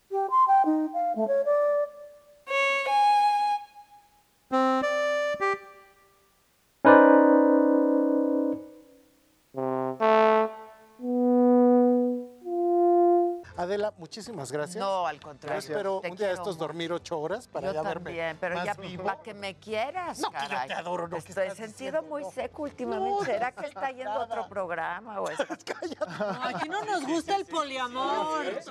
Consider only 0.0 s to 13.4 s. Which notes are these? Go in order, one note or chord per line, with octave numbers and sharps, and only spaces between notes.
G4
C6
G5
D#4
F5
A3
C#5
D5
C#5
G#5
C4
D5
G4
C#4 D#4 B4 C5 D5
C3
A3
B3
F4